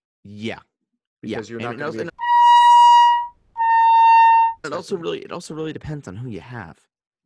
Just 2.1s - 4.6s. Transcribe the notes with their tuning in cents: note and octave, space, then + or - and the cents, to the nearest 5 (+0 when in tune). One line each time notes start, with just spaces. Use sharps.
A#5 +45
A#5 -40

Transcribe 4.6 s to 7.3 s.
and it also really it also really depends on who you have.